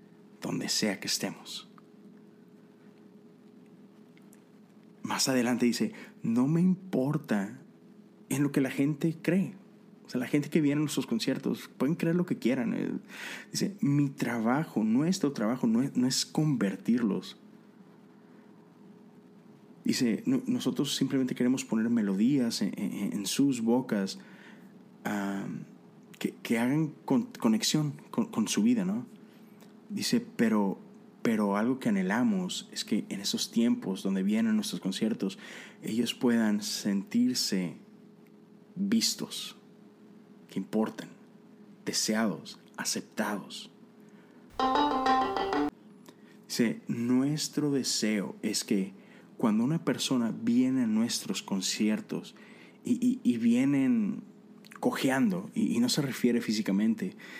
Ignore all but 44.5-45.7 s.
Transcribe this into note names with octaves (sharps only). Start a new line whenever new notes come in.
C4
D4
C4
C4
G3
G3
D3